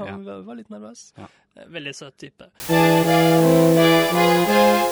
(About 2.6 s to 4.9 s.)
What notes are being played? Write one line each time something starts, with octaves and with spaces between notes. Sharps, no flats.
E3 D4 G#4 D5 A5
E3 G#4 D5 F5 G#5
A3 C4 E4
E4 G#4 B4 D5
F3 F4 G#4 B4
G#3 F4 G#4 C5 G#5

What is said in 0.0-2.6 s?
Han var- var litt nervøs. Ja. Eh, Veldig søt type.